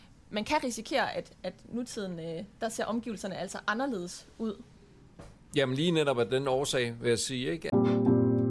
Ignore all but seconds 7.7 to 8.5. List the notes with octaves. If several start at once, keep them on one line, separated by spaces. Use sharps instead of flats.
A#2 G3 C4
A#2 G3 C4